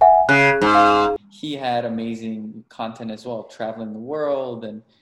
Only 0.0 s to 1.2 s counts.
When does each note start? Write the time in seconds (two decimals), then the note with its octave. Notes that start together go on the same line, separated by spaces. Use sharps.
0.01 E5 F#5 G#5
0.29 C#3 F#6
0.61 G#2
0.75 F5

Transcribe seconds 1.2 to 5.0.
he had amazing content as well, traveling the world and